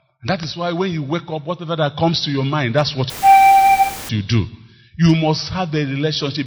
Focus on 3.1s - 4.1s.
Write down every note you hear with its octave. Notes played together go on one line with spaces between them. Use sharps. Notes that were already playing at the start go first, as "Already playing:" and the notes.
G5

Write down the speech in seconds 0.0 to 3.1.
That is why when you wake up, whatever that comes to your mind, that's what